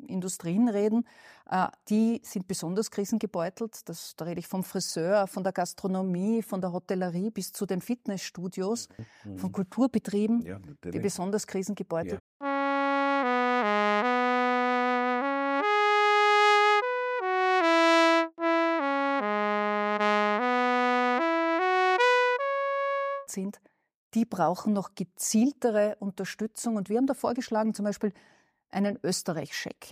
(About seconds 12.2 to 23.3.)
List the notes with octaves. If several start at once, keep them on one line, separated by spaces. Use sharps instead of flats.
C#4
B3
G#3
B3
C#4
G#4
B4
F#4
E4
E4
C#4
G#3
G#3
B3
E4
F#4
B4
C#5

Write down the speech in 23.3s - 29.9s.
sind. Die brauchen noch gezieltere Unterstützung. Und wir haben da vorgeschlagen, zum Beispiel einen Österreich-Scheck.